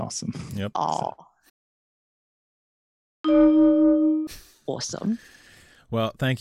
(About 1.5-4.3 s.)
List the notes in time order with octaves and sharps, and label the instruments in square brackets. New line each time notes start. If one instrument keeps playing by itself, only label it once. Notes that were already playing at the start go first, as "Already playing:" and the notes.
[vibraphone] D#4 D5